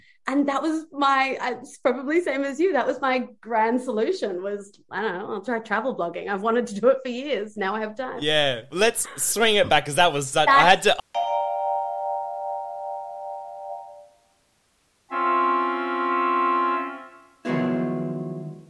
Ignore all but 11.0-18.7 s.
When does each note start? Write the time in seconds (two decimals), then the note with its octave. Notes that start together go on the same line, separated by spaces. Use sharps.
11.15 D5 F5 G5 A#5
15.11 C4 C#4 F4 E5
17.45 D#3 F3 F#3 G#3 B3 E4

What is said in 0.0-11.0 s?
And that was my, it's probably same as you. That was my grand solution was, I don't know, I'll try travel blogging. I've wanted to do it for years. Now I have time. Yeah, let's swing it back because that was such, I had to.